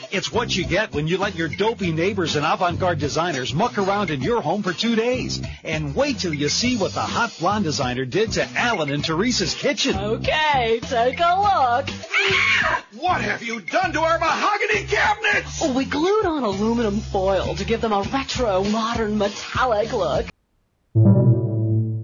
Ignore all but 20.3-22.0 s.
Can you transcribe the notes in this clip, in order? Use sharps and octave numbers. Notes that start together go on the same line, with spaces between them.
A2
G3
B2
A2
A2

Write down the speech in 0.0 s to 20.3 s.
It's what you get when you let your dopey neighbors and avant-garde designers muck around in your home for two days. And wait till you see what the hot blonde designer did to Alan and Teresa's kitchen. Okay, take a look. What have you done to our mahogany cabinets? Oh, we glued on aluminum foil to give them a retro, modern, metallic look.